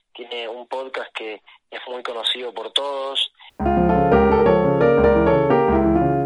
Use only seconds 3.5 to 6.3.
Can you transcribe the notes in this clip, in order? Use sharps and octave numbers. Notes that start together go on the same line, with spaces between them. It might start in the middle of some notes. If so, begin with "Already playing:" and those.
C#2
F4
F3
F4 A4
C#3
C#2 G4 A#4
C#2 A4
A#4
F3 A4 C#5
C#3
A#3 A#4 D5
C#2
A#4 D5
E3
A4 C#5
C#3
A#3 G4 A#4
C#2 E4
E3
F4
C#3